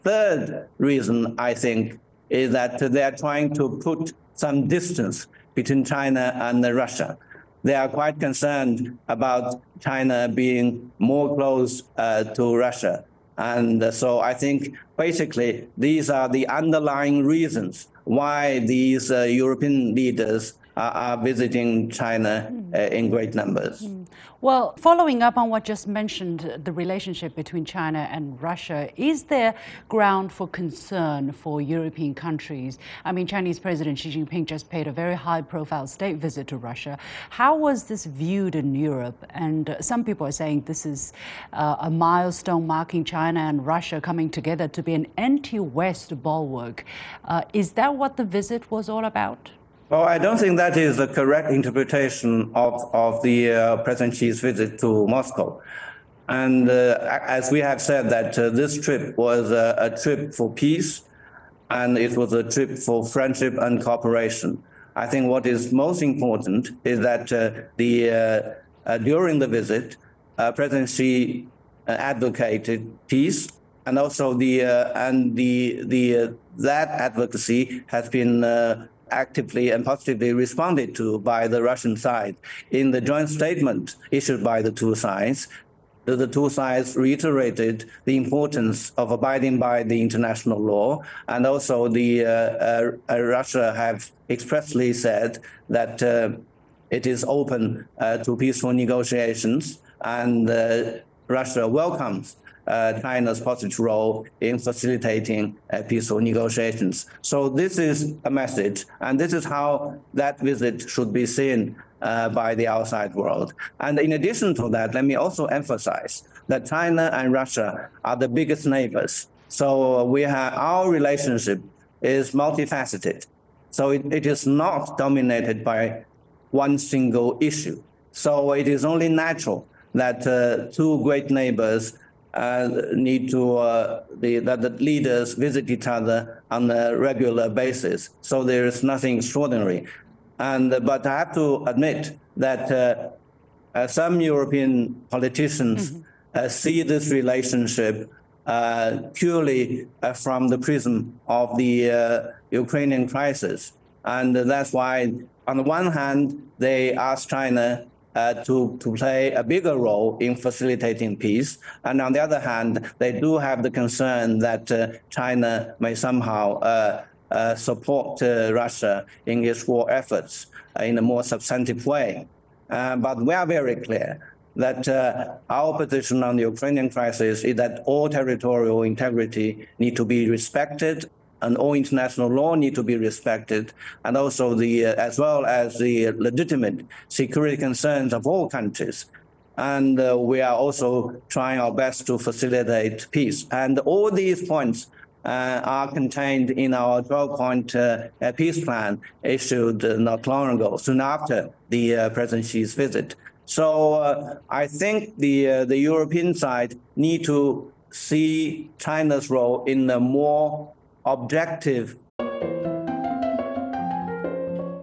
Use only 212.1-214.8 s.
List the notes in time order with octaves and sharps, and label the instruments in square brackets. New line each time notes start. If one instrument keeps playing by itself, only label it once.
[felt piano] A#3 C#5
E3 C5
E3 E5
C4 G5
F5
C4
E5
C4
C#5
C4 F5
G5
F3
G#5
F3
A#4
C#4 C5
F3
C#5